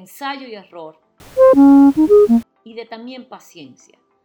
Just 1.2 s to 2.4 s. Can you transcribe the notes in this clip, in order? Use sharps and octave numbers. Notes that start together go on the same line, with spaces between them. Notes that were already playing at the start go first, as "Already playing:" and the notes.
C5
C#4
D#4
G#4
A#3